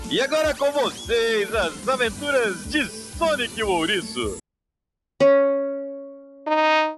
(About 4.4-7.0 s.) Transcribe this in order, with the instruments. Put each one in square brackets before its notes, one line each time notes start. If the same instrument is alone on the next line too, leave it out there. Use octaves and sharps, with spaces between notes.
[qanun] C#4
[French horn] D#4